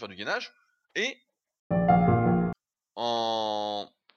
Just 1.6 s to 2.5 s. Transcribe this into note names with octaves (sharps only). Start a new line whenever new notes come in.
A#1 D5
A#1 F5
A#2
A#1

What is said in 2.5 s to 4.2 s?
en